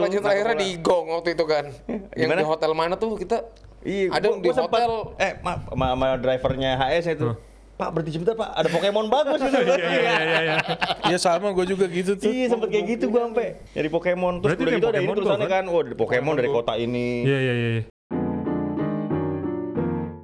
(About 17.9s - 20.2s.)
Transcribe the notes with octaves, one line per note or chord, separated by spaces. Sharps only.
F2 D3 G#3 B3
F2 D3 G#3 D4
D#3 G#3 D4
F#2 D#3 F#3 D4
A#2 F#3 D4
F2 D#3 A#3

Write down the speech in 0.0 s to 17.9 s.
Raja terakhirnya di gong waktu itu kan. Yang Gimana? di hotel mana tuh kita? Iya, Ada gua- di gua sempet- hotel. Eh, ma sama, sama drivernya HS itu. Pak berhenti sebentar pak, ada Pokemon bagus gitu. Iya, iya, iya, iya. Iya sama gue juga gitu tuh. Iya sempet kayak gitu gua sampai dari Pokemon terus Berarti udah itu gitu yang ada ini tulisannya kan? kan, oh Pokemon dari kota ini, Iya, iya, iya.